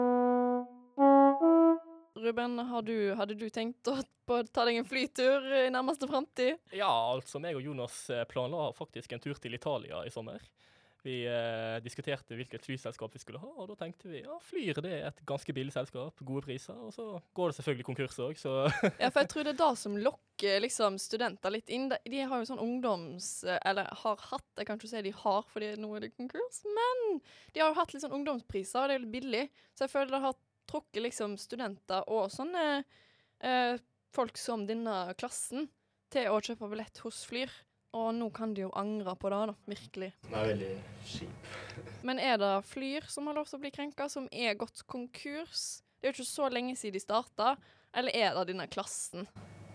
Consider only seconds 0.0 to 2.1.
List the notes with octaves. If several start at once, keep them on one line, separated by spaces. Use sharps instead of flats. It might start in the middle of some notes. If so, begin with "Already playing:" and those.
Already playing: B3
C#4
E4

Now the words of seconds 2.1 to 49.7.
Ruben, har du, hadde du tenkt å på, ta deg en flytur i nærmeste framtid? Ja, altså meg og Jonas eh, planla faktisk en tur til Italia i sommer. Vi eh, diskuterte hvilket flyselskap vi skulle ha, og da tenkte vi ja, Flyr det er et ganske billig selskap, gode priser. Og så går det selvfølgelig konkurs òg, så Ja, for jeg tror det er det som lokker liksom, studenter litt inn. De, har jo sånn ungdoms... Eller har hatt, jeg kan ikke si de har fordi nå er det konkurs, men de har jo hatt litt sånn ungdomspriser, og det er litt billig. Så jeg føler det har trukket liksom studenter og sånne eh, folk som denne klassen til å kjøpe billett hos Flyr. Og nå kan de jo angre på det, da. Virkelig. Den er veldig kjip. Men er det Flyr som har lov til å bli krenka, som er gått konkurs? Det er jo ikke så lenge siden de starta. Eller er det denne klassen?